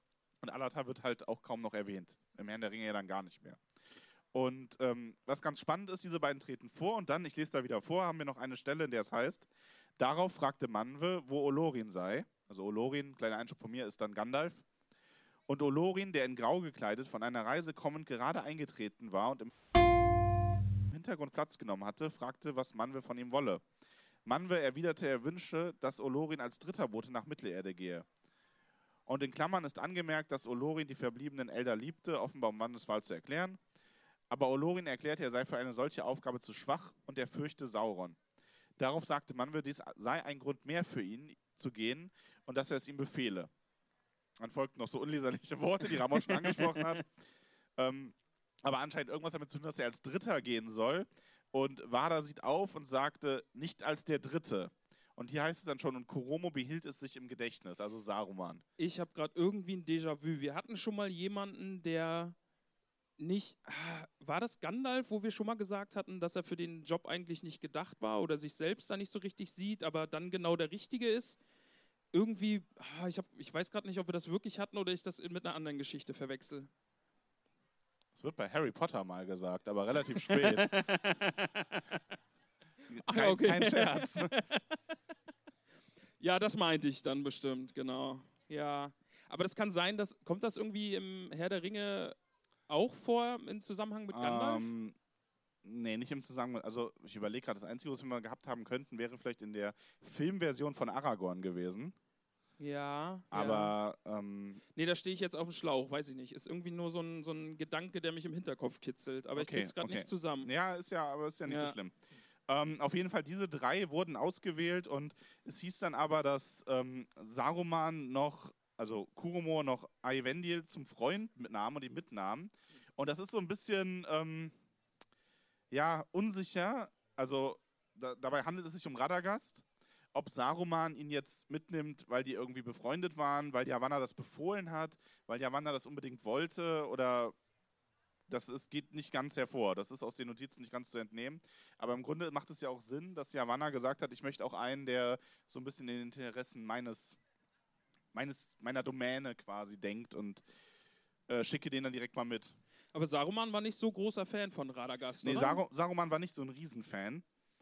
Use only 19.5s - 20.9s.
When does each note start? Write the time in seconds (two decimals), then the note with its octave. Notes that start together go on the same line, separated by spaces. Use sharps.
19.75 A#1 G2 F4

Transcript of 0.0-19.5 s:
Und Alatar wird halt auch kaum noch erwähnt. Im Herrn der Ringe ja dann gar nicht mehr. Und ähm, was ganz spannend ist, diese beiden treten vor und dann, ich lese da wieder vor, haben wir noch eine Stelle, in der es heißt, darauf fragte Manwe, wo Olorin sei. Also Olorin, kleiner Einschub von mir, ist dann Gandalf. Und Olorin, der in Grau gekleidet von einer Reise kommend gerade eingetreten war und im